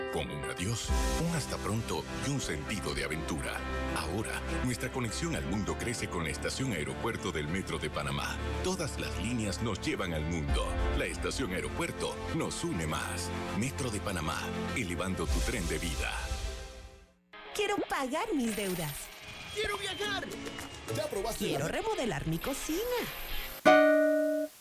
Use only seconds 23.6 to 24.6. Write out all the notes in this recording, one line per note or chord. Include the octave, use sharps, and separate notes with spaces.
D4 D#5 F#5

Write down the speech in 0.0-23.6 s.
con un adiós, un hasta pronto y un sentido de aventura. Ahora, nuestra conexión al mundo crece con la estación aeropuerto del Metro de Panamá. Todas las líneas nos llevan al mundo. La estación aeropuerto nos une más. Metro de Panamá, elevando tu tren de vida. Quiero pagar mis deudas. ¡Quiero viajar! ¿Ya probaste Quiero la- remodelar mi cocina.